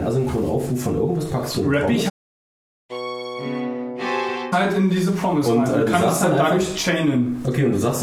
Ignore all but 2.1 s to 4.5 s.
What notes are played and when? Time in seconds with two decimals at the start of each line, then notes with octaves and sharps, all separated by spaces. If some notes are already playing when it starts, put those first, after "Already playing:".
2.91 B2 C#6
3.38 C#3 B3
3.98 B3 F#4 G4 A4 C5 G#5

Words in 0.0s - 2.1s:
asynchronen Aufruf von irgendwas packst du in Rapp ich